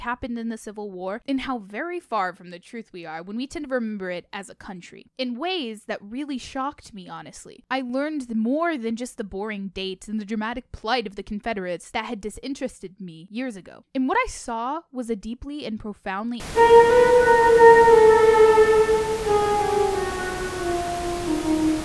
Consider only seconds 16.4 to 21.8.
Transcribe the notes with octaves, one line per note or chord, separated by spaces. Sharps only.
A#4
B4
A#4
A#4
A4
G#4
G4
F#4
F4
D#4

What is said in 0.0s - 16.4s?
happened in the Civil War and how very far from the truth we are when we tend to remember it as a country. In ways that really shocked me, honestly. I learned more than just the boring dates and the dramatic plight of the Confederates that had disinterested me years ago. And what I saw was a deeply and profoundly